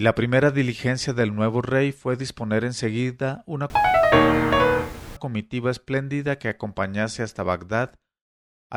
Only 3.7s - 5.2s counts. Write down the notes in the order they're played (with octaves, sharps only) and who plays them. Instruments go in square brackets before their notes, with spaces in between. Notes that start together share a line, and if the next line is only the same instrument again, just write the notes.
[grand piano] G#5
F#5
E5
D#5
E1 D#2 D#3 A#3 D#4 C#5
C#5
B4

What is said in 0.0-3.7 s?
la primera diligencia del nuevo rey fue disponer enseguida una